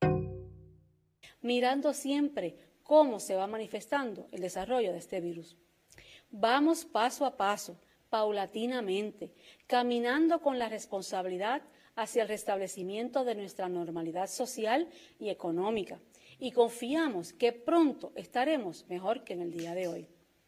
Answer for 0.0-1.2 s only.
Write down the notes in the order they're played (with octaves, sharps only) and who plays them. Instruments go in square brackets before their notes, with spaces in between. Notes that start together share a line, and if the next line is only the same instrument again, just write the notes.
[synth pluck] C2 G2 D#3 F#4 C5 D#7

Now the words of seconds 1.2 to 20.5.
mirando siempre cómo se va manifestando el desarrollo de este virus. Vamos paso a paso, paulatinamente, caminando con la responsabilidad hacia el restablecimiento de nuestra normalidad social y económica y confiamos que pronto estaremos mejor que en el día de hoy.